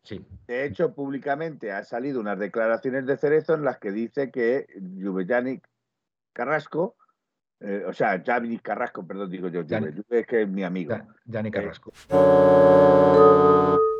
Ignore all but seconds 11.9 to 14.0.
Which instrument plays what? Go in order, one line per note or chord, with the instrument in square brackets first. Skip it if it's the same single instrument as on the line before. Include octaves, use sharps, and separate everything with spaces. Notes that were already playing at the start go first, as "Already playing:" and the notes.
[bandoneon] F#2 D3 [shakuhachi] C#5
[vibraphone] A4 D#6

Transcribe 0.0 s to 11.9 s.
Sí. De hecho, públicamente ha salido unas declaraciones de Cerezo en las que dice que Juvejanic Carrasco eh, o sea, Gianni Carrasco, perdón, digo yo, es que es mi amigo. Gianni Carrasco.